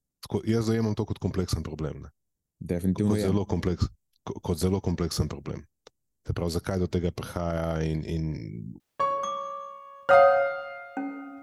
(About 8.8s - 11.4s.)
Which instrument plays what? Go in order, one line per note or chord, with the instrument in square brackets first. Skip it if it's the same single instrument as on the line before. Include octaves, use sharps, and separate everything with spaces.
[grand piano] C#5 C#6
[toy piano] D6
[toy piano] C#5 F#5 [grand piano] F5 D#6 F6
[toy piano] C#4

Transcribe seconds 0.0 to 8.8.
tako, jaz zajemam to kot kompleksen problem. Ne. Definitivno kot zelo, kompleks, kot zelo kompleksen problem. Prav, zakaj do tega prihaja, in, in